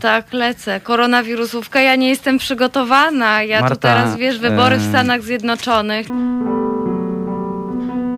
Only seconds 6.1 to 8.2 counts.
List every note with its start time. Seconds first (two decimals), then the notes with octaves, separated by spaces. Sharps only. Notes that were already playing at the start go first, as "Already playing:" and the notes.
Already playing: B3
6.41 A3
6.46 G3
6.86 F#3
7.27 G3
7.68 B3
7.89 B3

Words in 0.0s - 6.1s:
Tak, lecę. Koronawirusówka, ja nie jestem przygotowana. Ja tu Marta, teraz, wiesz, wybory w e, Stanach Zjednoczonych.